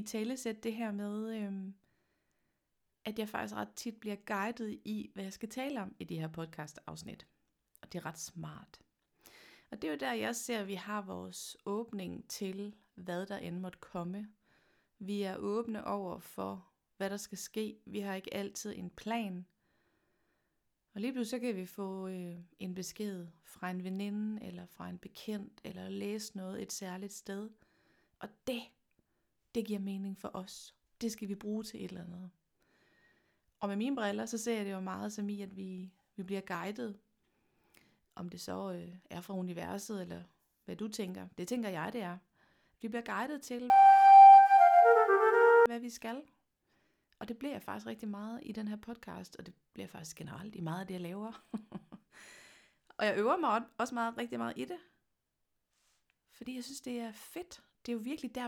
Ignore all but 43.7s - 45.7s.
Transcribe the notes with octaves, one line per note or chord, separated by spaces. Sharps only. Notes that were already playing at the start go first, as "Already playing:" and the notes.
Already playing: G5
G5
F5
F5
A#4
A4
G4
A4
A#4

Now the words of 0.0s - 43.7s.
tale sætte det her med, øh, at jeg faktisk ret tit bliver guidet i, hvad jeg skal tale om i de her podcast afsnit. Og det er ret smart. Og det er jo der, jeg ser, at vi har vores åbning til, hvad der end måtte komme. Vi er åbne over for, hvad der skal ske. Vi har ikke altid en plan. Og lige pludselig så kan vi få øh, en besked fra en veninde, eller fra en bekendt, eller læse noget et særligt sted. Og det, det giver mening for os. Det skal vi bruge til et eller andet. Og med mine briller, så ser jeg det jo meget som i, at vi, vi bliver guidet. Om det så øh, er fra universet, eller hvad du tænker. Det tænker jeg, det er. Vi bliver guidet til,